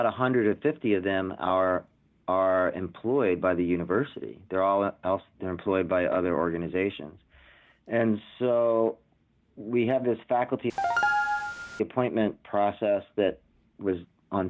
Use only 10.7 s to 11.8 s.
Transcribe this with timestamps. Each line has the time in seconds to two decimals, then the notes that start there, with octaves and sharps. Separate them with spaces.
10.78 G5
10.84 F5
10.90 A#5
10.97 F6
11.03 G#5